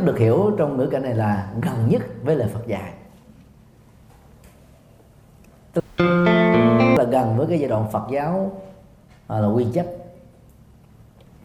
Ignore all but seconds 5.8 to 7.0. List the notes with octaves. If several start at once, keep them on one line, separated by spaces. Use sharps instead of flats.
F3
A3
A#2
C4